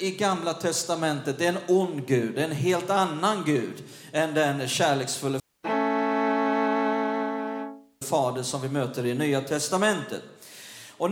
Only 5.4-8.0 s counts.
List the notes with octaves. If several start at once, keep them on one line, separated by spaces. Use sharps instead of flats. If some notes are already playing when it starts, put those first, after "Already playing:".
A3 C#4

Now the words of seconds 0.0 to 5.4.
i Gamla Testamentet är en ond Gud, en helt annan Gud än den kärleksfulla